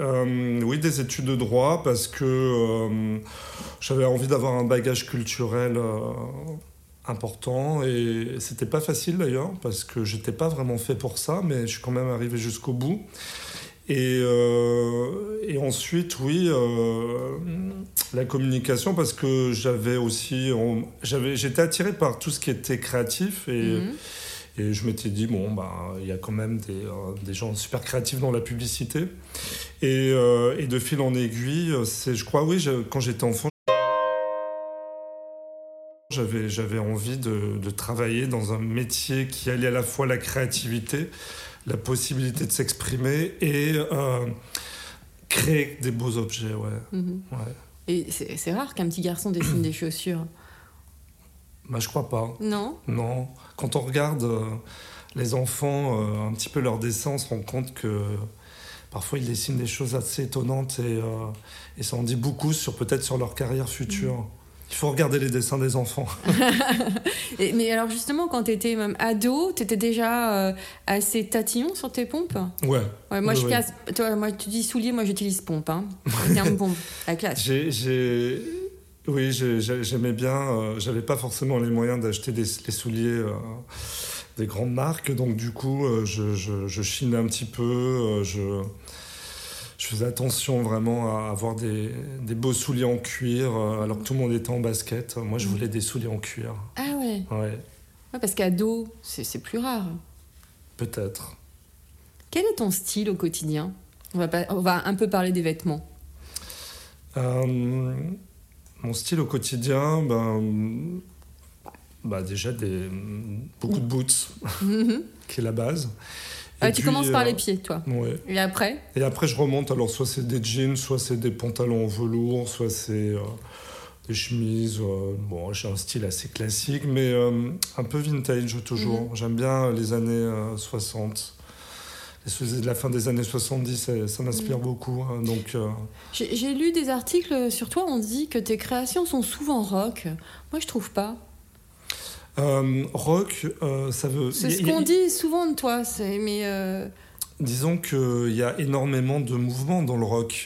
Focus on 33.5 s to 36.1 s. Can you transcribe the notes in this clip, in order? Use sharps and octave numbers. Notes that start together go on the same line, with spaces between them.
D#4 C5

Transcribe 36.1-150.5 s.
j'avais j'avais envie de, de travailler dans un métier qui alliait à la fois la créativité, la possibilité de s'exprimer et euh, créer des beaux objets, ouais. Mhm. ouais. Et c'est rare qu'un petit garçon dessine des chaussures. Bah, je crois pas. Non Non. Quand on regarde euh, les enfants, euh, un petit peu leurs dessins, on se rend compte que parfois ils dessinent des choses assez étonnantes et, euh, et ça en dit beaucoup sur peut-être sur leur carrière future. Il faut regarder les dessins des enfants. Et- Mais alors justement, quand t'étais même ado, t'étais déjà euh, assez tatillon sur tes pompes? Ouais. Ouais, moi je oui. casse. Toi, moi tu dis soulier, moi j'utilise pompe. Hein. C'est un pompe, la classe. J'ai- oui, j'ai- j'ai- j'aimais bien. euh, j'avais pas forcément les moyens d'acheter des, les souliers euh, des grandes marques, donc du coup, euh, je, je, je chinais un petit peu. je, je faisais attention vraiment à avoir des, des beaux souliers en cuir, alors que tout le monde était en basket. Moi, je voulais des souliers en cuir. Ah ouais, Ouais, ouais parce qu'ado, c'est c'est plus rare. peut-être. Quel est ton style au quotidien? On va, pas- on va un peu parler des vêtements. Euh, mon style au quotidien, ben, bah déjà des, beaucoup de boots, qui est la base. Ah, tu puis, commences par euh, les pieds, toi. Ouais. Et après? Et après, je remonte. Alors, soit c'est des jeans, soit c'est des pantalons en velours, soit c'est euh, des chemises. euh, bon, j'ai un style assez classique, mais euh, un peu vintage toujours. J'aime bien les années euh, 60. La fin des années 70, ça, m'inspire beaucoup. hein. donc, euh, J'ai lu des articles sur toi, on dit que tes créations sont souvent rock. Moi, je trouve pas. euh, rock, euh, ça veut. C'est ce qu'on dit souvent de toi, c'est- mais Disons qu'il y a énormément de mouvements dans le rock.